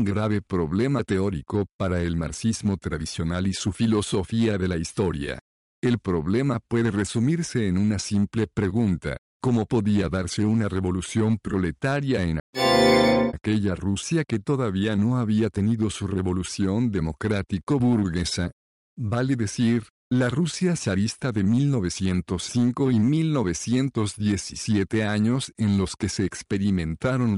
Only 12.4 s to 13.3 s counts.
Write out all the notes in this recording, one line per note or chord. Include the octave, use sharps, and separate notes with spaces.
D#2 C3 A#3 F4 B4 A6 C#7